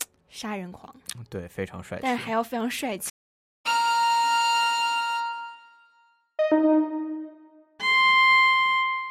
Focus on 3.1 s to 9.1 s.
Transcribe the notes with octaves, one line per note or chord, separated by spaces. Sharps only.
A#5 F6
D#5
D#4
C6